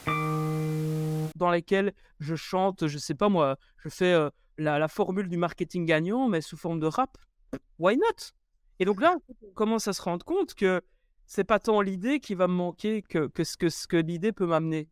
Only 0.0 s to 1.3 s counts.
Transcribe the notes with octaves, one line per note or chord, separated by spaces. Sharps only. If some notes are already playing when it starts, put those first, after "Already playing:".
D#3 D6